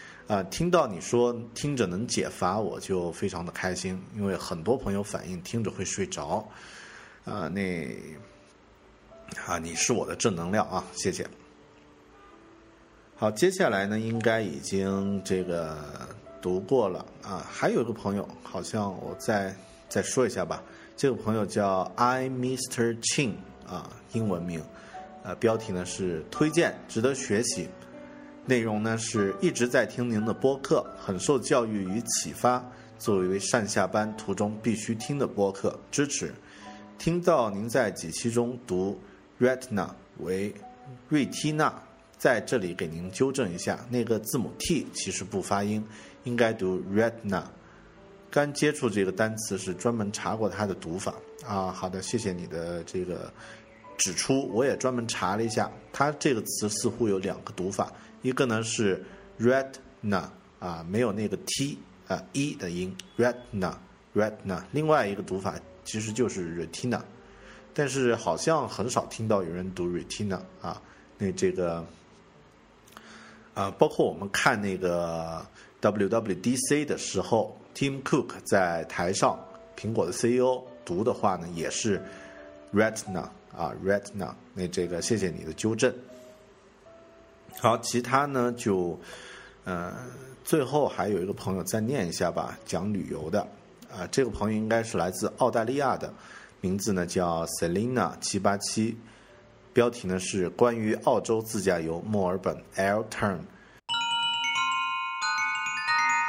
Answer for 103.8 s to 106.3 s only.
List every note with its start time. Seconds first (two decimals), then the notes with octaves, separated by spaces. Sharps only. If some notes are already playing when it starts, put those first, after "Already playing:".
103.89 A#5 F#7
103.94 F6
104.01 D#7
104.11 F#7
104.23 F#7
104.34 F7
104.44 C#7
104.55 C6 F6 D#7
104.72 F7
105.22 A5 D#6 F#6 D#7
105.38 C#7
105.55 F7
105.66 D#7
105.77 A6
105.88 A#5 D#6 F#6 A#6
105.99 C7
106.09 D#7